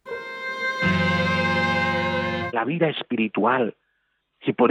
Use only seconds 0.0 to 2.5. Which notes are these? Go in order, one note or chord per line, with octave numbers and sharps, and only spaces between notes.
A#4 C5
F#2 A#2 E3 F#3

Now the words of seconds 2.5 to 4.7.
la vida espiritual. Y por